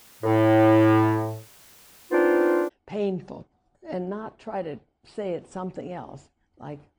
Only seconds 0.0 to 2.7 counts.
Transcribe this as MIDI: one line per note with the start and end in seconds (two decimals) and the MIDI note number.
0.23 1.37 45
2.11 2.66 59
2.11 2.66 60
2.11 2.66 62
2.11 2.66 63
2.11 2.66 65